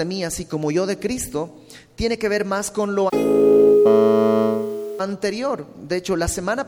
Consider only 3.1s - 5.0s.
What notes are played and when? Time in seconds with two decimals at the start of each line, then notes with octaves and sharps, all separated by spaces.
3.12 A1 G#4
3.85 A2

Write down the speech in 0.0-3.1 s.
de mí, así como yo de Cristo, tiene que ver más con lo